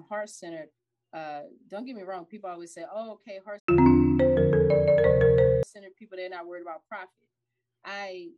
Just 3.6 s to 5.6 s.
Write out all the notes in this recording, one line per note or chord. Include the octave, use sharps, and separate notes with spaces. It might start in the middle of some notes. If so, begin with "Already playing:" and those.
E2 D3 F3 F4
C4
D4
C5
F2 D3 F3 A#4
A4
D5
D5
A#4
D2 C3 F3 C5
A#4
C5